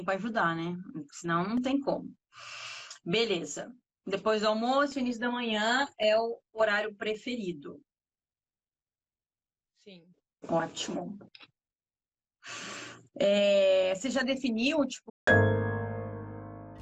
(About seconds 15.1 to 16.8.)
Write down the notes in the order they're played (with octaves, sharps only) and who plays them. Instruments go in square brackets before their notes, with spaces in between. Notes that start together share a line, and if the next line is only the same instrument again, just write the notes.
[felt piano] G#1 A3 A#3 C5 G#6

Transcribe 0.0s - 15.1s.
para ajudar, né? Senão não tem como. Beleza. Depois do almoço, início da manhã é o horário preferido. Sim. Ótimo. É, você já definiu tipo,